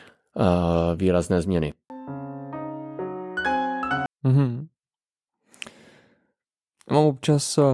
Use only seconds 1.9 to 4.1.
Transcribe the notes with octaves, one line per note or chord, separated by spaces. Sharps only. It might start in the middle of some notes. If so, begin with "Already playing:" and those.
Already playing: C4 A5
C#3
D#4
F#3
F#6
C4 G#5 G#6
E6
C#3 F#5 F#6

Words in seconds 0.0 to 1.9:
uh, výrazné změny.